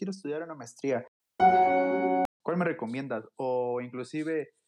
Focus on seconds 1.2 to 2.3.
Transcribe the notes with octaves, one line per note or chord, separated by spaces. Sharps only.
F#3 F#5
C#4
F#3